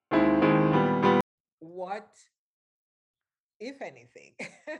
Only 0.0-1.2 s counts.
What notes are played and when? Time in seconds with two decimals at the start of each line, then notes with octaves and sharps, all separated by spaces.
0.11 D#2 D#3 G#3 C4 E4
0.41 D#2 D#3 G#3 C4 E4
0.71 A#2 G3 B3
1.02 A#2 G3 B3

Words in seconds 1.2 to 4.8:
what, if anything,